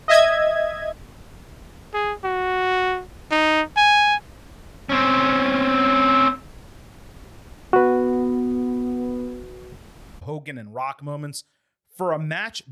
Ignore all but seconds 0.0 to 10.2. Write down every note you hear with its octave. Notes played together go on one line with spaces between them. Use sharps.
D#5 E5 G#6
G#4
F#4
D#4
G#5
C4 C#4
B3 F#4 B4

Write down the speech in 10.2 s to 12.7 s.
Hogan and Rock moments. For a match